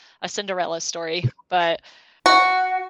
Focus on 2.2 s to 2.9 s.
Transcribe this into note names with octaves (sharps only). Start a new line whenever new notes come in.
F#4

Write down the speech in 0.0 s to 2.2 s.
a Cinderella story, but